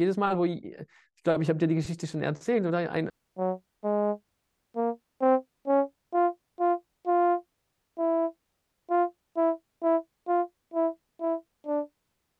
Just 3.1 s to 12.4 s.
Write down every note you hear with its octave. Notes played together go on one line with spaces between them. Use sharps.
F#3
G#3
A#3
C4
C#4
F4
F4
F4
E4
F4
E4
E4
F4
E4
E4
D4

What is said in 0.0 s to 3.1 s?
Jedes Mal, wo ich, ich glaube, ich habe dir die Geschichte schon erzählt, oder ein,